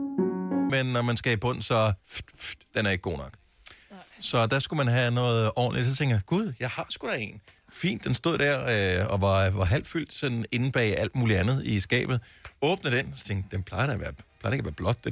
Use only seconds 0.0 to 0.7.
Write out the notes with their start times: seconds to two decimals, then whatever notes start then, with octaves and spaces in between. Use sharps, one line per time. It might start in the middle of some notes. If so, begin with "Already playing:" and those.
Already playing: C#4
0.18 F#3
0.51 C#4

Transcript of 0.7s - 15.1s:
men når man skal i bund, så ft, ft, den er ikke god nok. Så der skulle man have noget ordentligt. Så tænkte jeg, gud, jeg har sgu da en. Fint, den stod der øh, og var, var halvt fyldt sådan inde bag alt muligt andet i skabet. Åbne den, så tænkte den plejer da at være, plejer ikke at være blåt, det